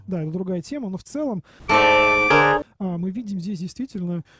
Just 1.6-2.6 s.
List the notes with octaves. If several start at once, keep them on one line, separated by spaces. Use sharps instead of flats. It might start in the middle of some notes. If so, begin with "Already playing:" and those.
G#2 A3 A4 C5 D5 D6
D3 G#4 A#4 C5 C#5